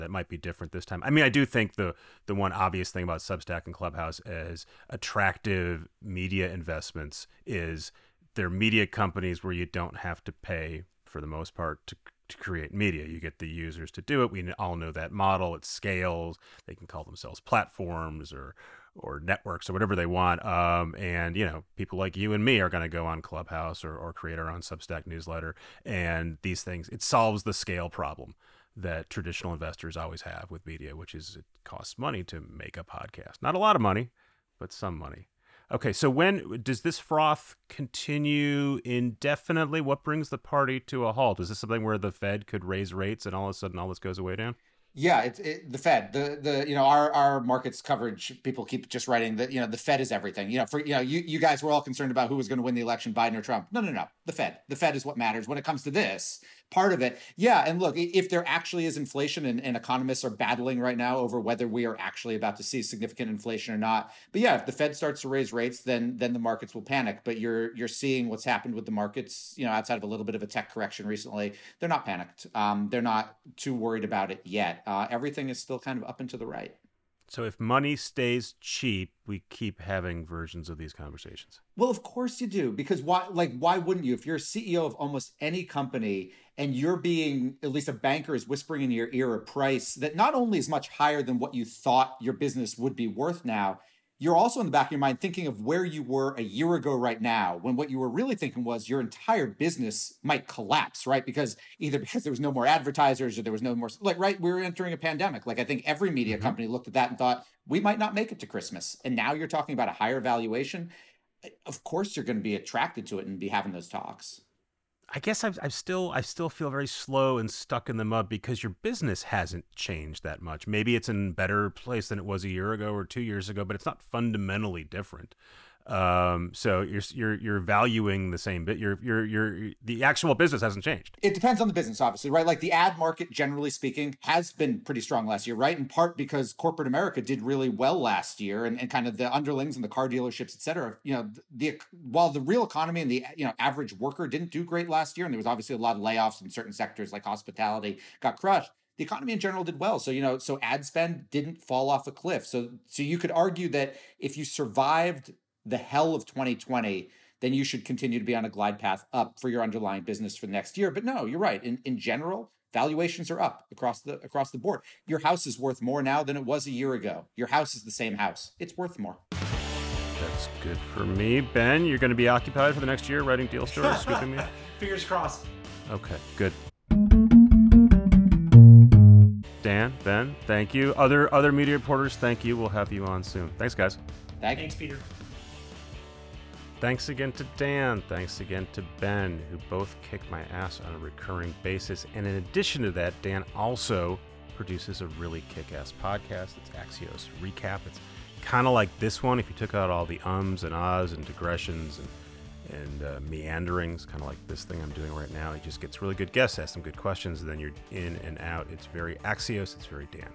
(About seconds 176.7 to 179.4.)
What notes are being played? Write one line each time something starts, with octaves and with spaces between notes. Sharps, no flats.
G#3
A3
A#3
A3
A#3
G3
G3
E3
A#2
G#2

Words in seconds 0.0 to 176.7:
That might be different this time. I mean, I do think the the one obvious thing about Substack and Clubhouse as attractive media investments is they're media companies where you don't have to pay for the most part to to create media. You get the users to do it. We all know that model. It scales. They can call themselves platforms or or networks or whatever they want. Um, and you know, people like you and me are going to go on Clubhouse or, or create our own Substack newsletter. And these things, it solves the scale problem that traditional investors always have with media, which is it costs money to make a podcast. Not a lot of money, but some money. Okay, so when does this froth continue indefinitely? What brings the party to a halt? Is this something where the Fed could raise rates and all of a sudden all this goes away down? Yeah, it's it, the Fed. The the you know our our markets coverage. People keep just writing that you know the Fed is everything. You know for you know you you guys were all concerned about who was going to win the election, Biden or Trump. No, no, no. The Fed. The Fed is what matters when it comes to this part of it. Yeah, and look, if there actually is inflation, and, and economists are battling right now over whether we are actually about to see significant inflation or not. But yeah, if the Fed starts to raise rates, then then the markets will panic. But you're you're seeing what's happened with the markets. You know, outside of a little bit of a tech correction recently, they're not panicked. Um, they're not too worried about it yet. Uh, everything is still kind of up and to the right. So if money stays cheap, we keep having versions of these conversations. Well, of course you do, because why? Like, why wouldn't you? If you're a CEO of almost any company and you're being, at least a banker is whispering in your ear a price that not only is much higher than what you thought your business would be worth now, you're also in the back of your mind thinking of where you were a year ago right now when what you were really thinking was your entire business might collapse right? Because either because there was no more advertisers or there was no more like right we were entering a pandemic. Like i think every media mm-hmm. company looked at that and thought we might not make it to christmas. And now you're talking about a higher valuation. Of course you're going to be attracted to it and be having those talks I guess I've, I've still I still feel very slow and stuck in the mud because your business hasn't changed that much. Maybe it's in better place than it was a year ago or two years ago, but it's not fundamentally different. Um, so you're you're you're valuing the same bit. You're you're you're the actual business hasn't changed. It depends on the business, obviously, right? Like the ad market, generally speaking, has been pretty strong last year, right? In part because corporate America did really well last year, and, and kind of the underlings and the car dealerships, et cetera. You know, the while the real economy and the you know average worker didn't do great last year, and there was obviously a lot of layoffs in certain sectors like hospitality got crushed the economy in general did well. So, you know, so ad spend didn't fall off a cliff. So, so you could argue that if you survived the hell of 2020, then you should continue to be on a glide path up for your underlying business for the next year. But no, you're right. In in general, valuations are up across the across the board. Your house is worth more now than it was a year ago. Your house is the same house. It's worth more. That's good for me. Ben, you're going to be occupied for the next year writing deal stories, scooping me. Fingers crossed. Okay, good.